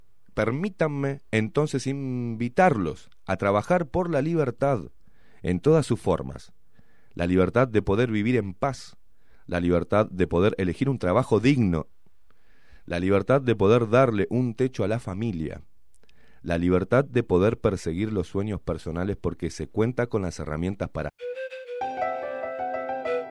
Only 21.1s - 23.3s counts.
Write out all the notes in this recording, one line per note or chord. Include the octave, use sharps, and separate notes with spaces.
B4
C5
C5
B4
C5 G5
F#5
E5
D5
E5
F#5
E5
G5
B4 E5